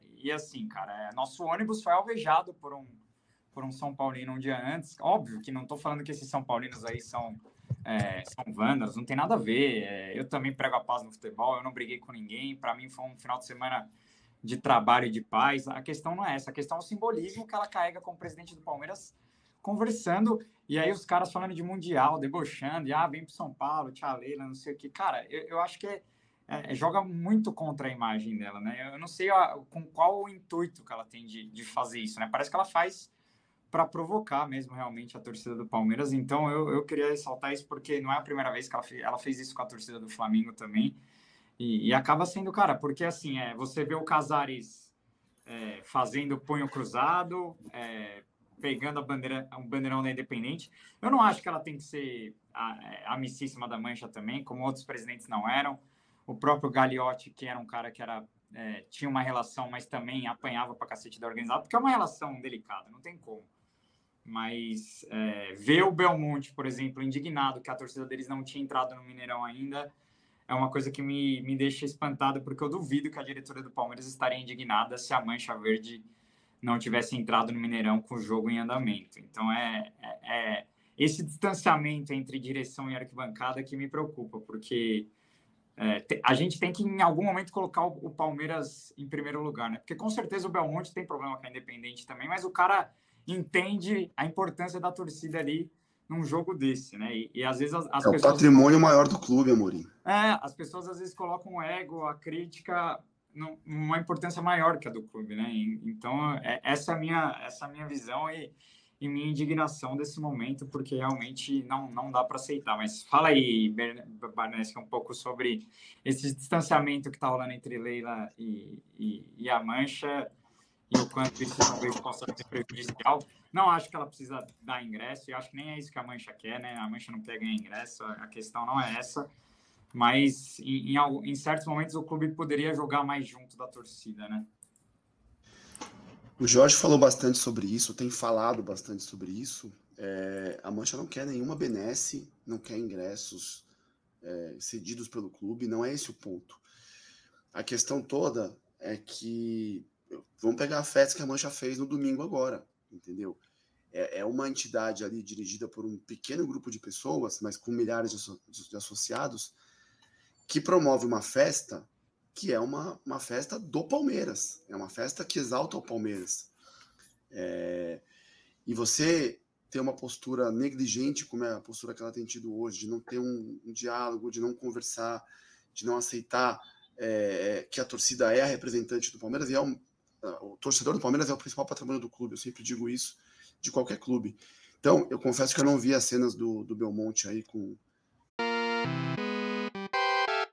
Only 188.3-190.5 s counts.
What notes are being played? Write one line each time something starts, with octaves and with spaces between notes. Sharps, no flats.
A#3 F4 A#4
C3 E3
G#3 B3
G3
G4 B4 C5 G5 C6
G4 A4 E5 F5 G#5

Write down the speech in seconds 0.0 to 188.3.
E assim, cara, é, nosso ônibus foi alvejado por um, por um São Paulino um dia antes. Óbvio que não estou falando que esses São Paulinos aí são é, são vândalos, não tem nada a ver. É, eu também prego a paz no futebol, eu não briguei com ninguém. Para mim foi um final de semana de trabalho e de paz. A questão não é essa, a questão é o simbolismo que ela carrega com o presidente do Palmeiras conversando, e aí os caras falando de Mundial, debochando, e ah, vem para São Paulo, tia Leila, não sei o que. Cara, eu, eu acho que é, é, joga muito contra a imagem dela, né? Eu não sei com qual o intuito que ela tem de, de fazer isso, né? Parece que ela faz para provocar mesmo realmente a torcida do Palmeiras. Então eu, eu queria ressaltar isso porque não é a primeira vez que ela, fez, ela fez isso com a torcida do Flamengo também. E, e acaba sendo, cara, porque assim, é, você vê o Casares é, fazendo punho cruzado, é, pegando a bandeira, um bandeirão da Independente. Eu não acho que ela tem que ser a, é, amicíssima da Mancha também, como outros presidentes não eram. O próprio Gagliotti, que era um cara que era é, tinha uma relação, mas também apanhava para cacete da organizada, porque é uma relação delicada, não tem como. Mas é, ver o Belmonte, por exemplo, indignado que a torcida deles não tinha entrado no Mineirão ainda, é uma coisa que me, me deixa espantado, porque eu duvido que a diretoria do Palmeiras estaria indignada se a Mancha Verde não tivesse entrado no Mineirão com o jogo em andamento. Então é, é, é esse distanciamento entre direção e arquibancada que me preocupa, porque é, a gente tem que, em algum momento, colocar o, o, Palmeiras em primeiro lugar, né? Porque com certeza o Belmonte tem problema com a Independente também, mas o cara entende a importância da torcida ali num jogo desse, né? E, e às vezes as, as é pessoas... o patrimônio maior do clube, Amorim. É, as pessoas às vezes colocam o ego, a crítica numa importância maior que a do clube, né? Então, é, essa é a minha, essa é a minha visão e, e minha indignação desse momento, porque realmente não, não dá para aceitar. Mas fala aí, Barnesca, um pouco sobre esse distanciamento que está rolando entre Leila e, e, e, a Mancha e o quanto isso talvez possa ser prejudicial. Não acho que ela precisa dar ingresso, e acho que nem é isso que a Mancha quer, né? A Mancha não quer ganhar ingresso, a questão não é essa mas em, em, em, certos momentos o clube poderia jogar mais junto da torcida, né? O Jorge falou bastante sobre isso, tem falado bastante sobre isso. É, a Mancha não quer nenhuma benesse, não quer ingressos é, cedidos pelo clube, não é esse o ponto. A questão toda é que vamos pegar a festa que a Mancha fez no domingo agora, entendeu? É, é uma entidade ali dirigida por um pequeno grupo de pessoas, mas com milhares de, associados, que promove uma festa que é uma, uma festa do Palmeiras, é uma festa que exalta o Palmeiras. É, e você ter uma postura negligente, como é a postura que ela tem tido hoje, de não ter um, um diálogo, de não conversar, de não aceitar é, que a torcida é a representante do Palmeiras e é um, o torcedor do Palmeiras é o principal patrimônio do clube, eu sempre digo isso, de qualquer clube. Então, eu confesso que eu não vi as cenas do, do Belmonte aí com,